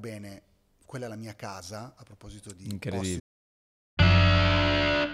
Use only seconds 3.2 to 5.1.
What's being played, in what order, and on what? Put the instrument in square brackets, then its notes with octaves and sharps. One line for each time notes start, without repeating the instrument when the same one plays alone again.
[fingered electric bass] F#1 F#2 F3 [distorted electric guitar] D4 E5